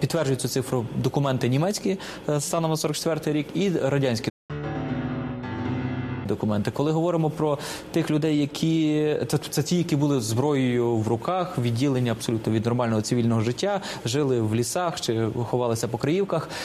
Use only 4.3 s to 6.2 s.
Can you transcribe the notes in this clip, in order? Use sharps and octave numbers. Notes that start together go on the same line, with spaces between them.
D2 D3
A1 A2
C2 C3
B1 B2
G2
A2
B2
C2 C3